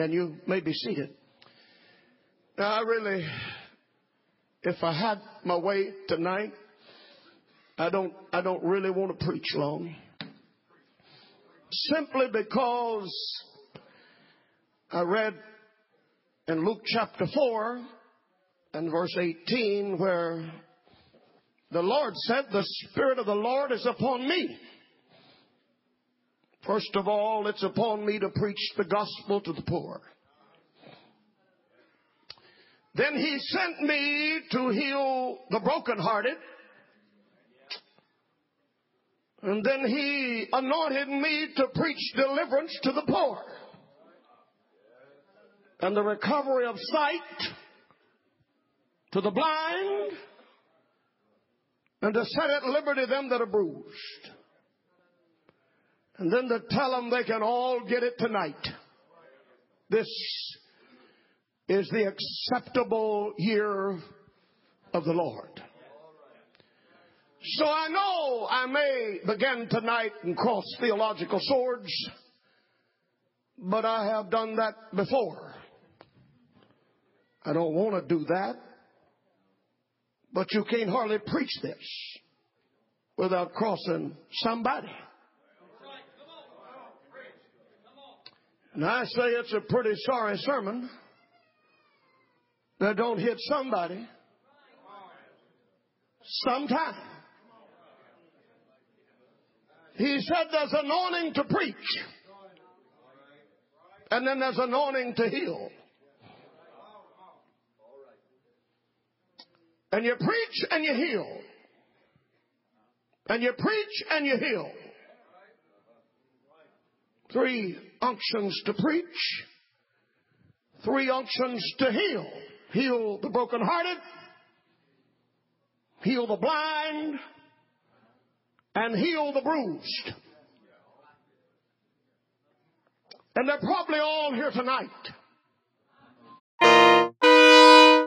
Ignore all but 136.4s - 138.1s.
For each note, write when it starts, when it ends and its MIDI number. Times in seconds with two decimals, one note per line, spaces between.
136.61 137.02 46
136.61 137.02 52
136.61 137.02 65
136.61 137.02 75
136.61 137.02 82
137.23 138.01 63
137.23 138.01 71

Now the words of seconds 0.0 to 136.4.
And you may be seated. Now, I really, if I had my way tonight, I don't, I don't really want to preach long. Simply because I read in Luke chapter 4 and verse 18 where the Lord said, the Spirit of the Lord is upon me. First of all, it's upon me to preach the gospel to the poor. Then he sent me to heal the brokenhearted. And then he anointed me to preach deliverance to the poor. And the recovery of sight to the blind. And to set at liberty them that are bruised. And then to tell them they can all get it tonight. This is the acceptable year of the Lord. So I know I may begin tonight and cross theological swords, but I have done that before. I don't want to do that, but you can't hardly preach this without crossing somebody. And I say it's a pretty sorry sermon that don't hit somebody sometime. He said there's anointing to preach. And then there's anointing to heal. And you preach and you heal. And you preach and you heal. Three unctions to preach. Three unctions to heal heal the brokenhearted, heal the blind, and heal the bruised. And they're probably all here tonight.